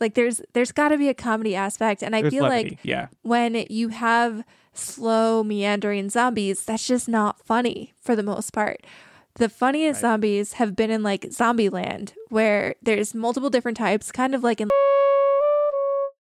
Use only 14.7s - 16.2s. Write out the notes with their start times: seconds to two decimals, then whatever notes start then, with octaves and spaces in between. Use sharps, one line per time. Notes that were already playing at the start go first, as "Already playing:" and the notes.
Already playing: C#5
15.41 D5
15.72 C#5